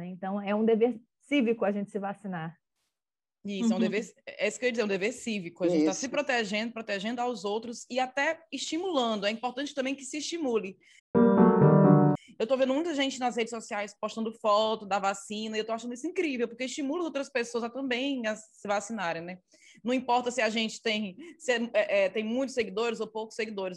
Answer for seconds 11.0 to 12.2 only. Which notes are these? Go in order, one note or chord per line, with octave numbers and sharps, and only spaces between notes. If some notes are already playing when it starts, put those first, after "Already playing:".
G3 A#3
F#3 A3
D#3 G3
D3 F#3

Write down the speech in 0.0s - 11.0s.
Então, é um dever cívico a gente se vacinar. Isso, é um dever, é isso que eu ia dizer, é um dever cívico. A gente está se protegendo, protegendo aos outros e até estimulando. É importante também que se estimule.